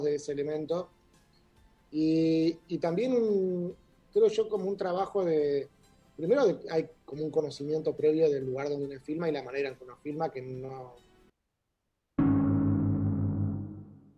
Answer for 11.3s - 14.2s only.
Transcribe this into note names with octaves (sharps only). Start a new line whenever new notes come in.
G1 G#2 D#3 C#4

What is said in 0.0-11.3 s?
de ese elemento. Y, también creo yo como un trabajo de, primero hay como un conocimiento previo del lugar donde uno filma y la manera en que uno filma, que no,